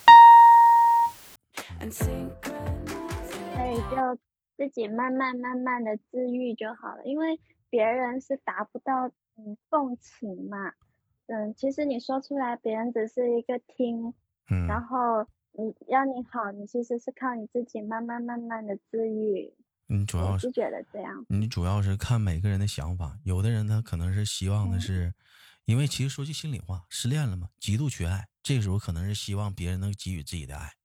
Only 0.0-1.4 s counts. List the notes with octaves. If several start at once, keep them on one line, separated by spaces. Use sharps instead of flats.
A#5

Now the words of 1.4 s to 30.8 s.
and synchronize. 所以就自己慢慢慢慢的治愈就好了，因为别人是达不到嗯共情嘛，嗯，其实你说出来，别人只是一个听，嗯，然后你要你好，你其实是靠你自己慢慢慢慢的治愈，你主要是觉得这样，你主要是看每个人的想法，有的人他可能是希望的是，因为其实说句心里话，失恋了嘛，极度缺爱，这个时候可能是希望别人能给予自己的爱。